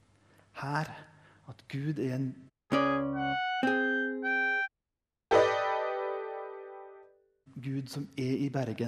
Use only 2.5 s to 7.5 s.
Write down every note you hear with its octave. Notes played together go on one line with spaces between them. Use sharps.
C#2 C#4 G#4 D5
F#5
C4 G#4 G6
G5
G4 A4 B4 D5 D#5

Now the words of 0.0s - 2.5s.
her. At Gud er en